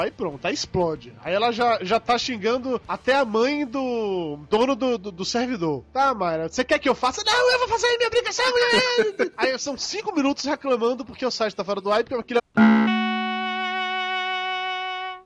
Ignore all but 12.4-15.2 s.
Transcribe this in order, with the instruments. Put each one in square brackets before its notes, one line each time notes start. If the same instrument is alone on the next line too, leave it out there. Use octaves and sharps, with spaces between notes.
[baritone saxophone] C#2 [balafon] A3
[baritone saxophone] F#4